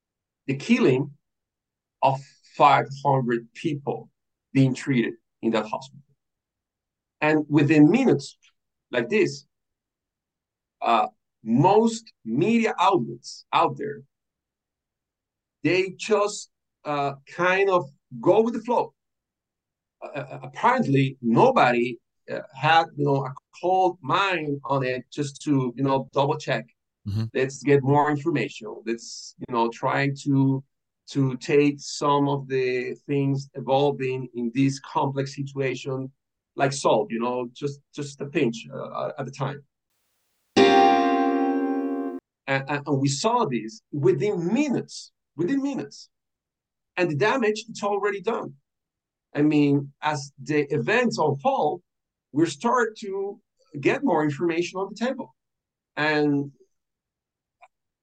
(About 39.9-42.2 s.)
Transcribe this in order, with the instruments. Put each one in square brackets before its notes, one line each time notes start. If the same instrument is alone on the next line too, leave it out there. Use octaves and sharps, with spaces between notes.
[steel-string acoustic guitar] C4 C#4 F4 G4 A#4